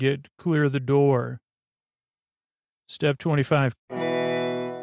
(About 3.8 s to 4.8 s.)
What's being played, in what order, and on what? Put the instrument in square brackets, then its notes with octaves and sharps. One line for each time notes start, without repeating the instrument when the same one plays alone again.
[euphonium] B2 [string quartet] E3 B4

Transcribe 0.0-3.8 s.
get clear the door. Step 25,